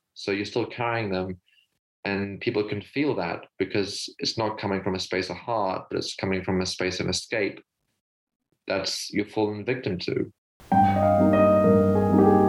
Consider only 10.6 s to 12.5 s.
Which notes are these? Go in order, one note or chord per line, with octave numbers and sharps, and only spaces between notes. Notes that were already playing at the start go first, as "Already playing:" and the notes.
G2 G5
D#5
F5
G3 A#3 D#4
D#5
G2 A#4
G#4
G3 A#3 D#4
G4
G#4